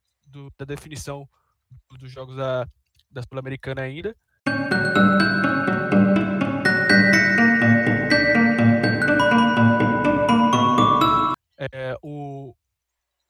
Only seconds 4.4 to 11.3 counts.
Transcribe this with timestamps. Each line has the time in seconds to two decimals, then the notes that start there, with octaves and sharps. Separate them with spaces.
4.47 C#4 G6
4.71 F#3 F#6
4.85 F#6
4.95 G2 E6
5.20 E4 G6
5.44 C#4
5.68 F#3
5.92 G2
6.16 E4
6.41 C#4
6.65 F#3 F#6 A#6
6.89 G2 G6 B6
7.13 E4 A#6 C#7
7.38 A#3
7.62 A#2
7.87 B1
8.10 D4 G6 B6
8.35 A#3
8.59 A#2
8.84 B1 G6
9.02 F#6
9.08 D4
9.20 B5
9.32 A#3
9.38 B5
9.57 A#2
9.80 B1
10.05 D4
10.29 A#3 B5
10.53 B2 C#6
10.78 B1 D6
11.01 E4 E6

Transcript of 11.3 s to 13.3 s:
É, o,